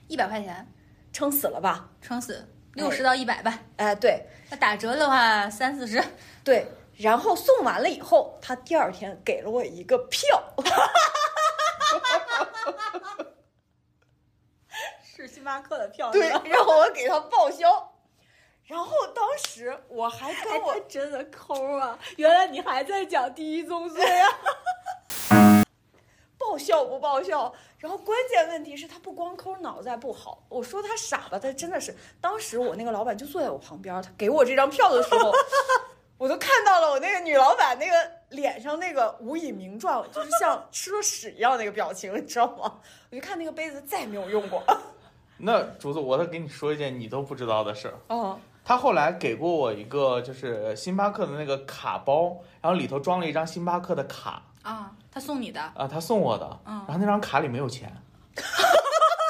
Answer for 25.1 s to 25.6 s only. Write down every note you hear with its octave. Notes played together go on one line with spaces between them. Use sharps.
G#2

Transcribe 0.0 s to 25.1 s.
一百块钱撑死了吧？撑死六十到一百吧，哎，对那打折的话三四十。对，然后送完了以后，他第二天给了我一个票，是星巴克的票对，让我给他报销。然后当时我还跟我哎真的抠啊！原来你还在讲第一宗罪啊！